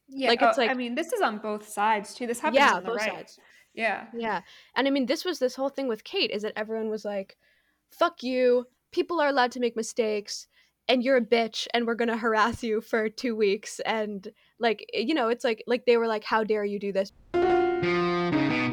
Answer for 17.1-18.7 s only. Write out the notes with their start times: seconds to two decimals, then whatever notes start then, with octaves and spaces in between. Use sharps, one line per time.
17.34 F4
17.42 F#4
17.50 F4
17.83 F3
18.32 C#3 D#4
18.50 B2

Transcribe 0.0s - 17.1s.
Yeah, Like, it's oh, like- I mean, this is on both sides too. This happens yeah, on the both right. sides. Yeah, Yeah. And I mean, this was this whole thing with Kate is that everyone was like, fuck you. People are allowed to make mistakes. And you're a bitch, and we're gonna harass you for two weeks. And like, you know, it's like like they were like, "How dare you do this?"